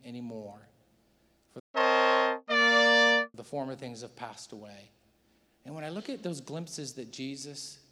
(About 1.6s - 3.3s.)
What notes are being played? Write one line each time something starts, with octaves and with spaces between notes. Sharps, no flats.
C4 A#4 C5 C#5 D#5 A5
A#3 D5